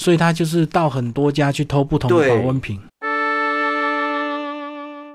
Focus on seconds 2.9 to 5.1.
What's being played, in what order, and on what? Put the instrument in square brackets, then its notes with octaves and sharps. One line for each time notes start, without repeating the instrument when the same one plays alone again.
[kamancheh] D4 [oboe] A4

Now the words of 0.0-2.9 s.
所以他就是到很多家去偷不同的保温瓶。